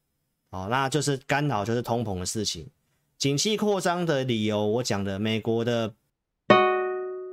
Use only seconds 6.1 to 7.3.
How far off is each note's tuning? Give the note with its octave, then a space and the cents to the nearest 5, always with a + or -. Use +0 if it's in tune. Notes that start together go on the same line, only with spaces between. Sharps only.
F#4 +0 D#5 +0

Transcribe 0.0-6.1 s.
哦，那就是干扰就是通膨的事情。景气扩张的理由，我讲的，美国的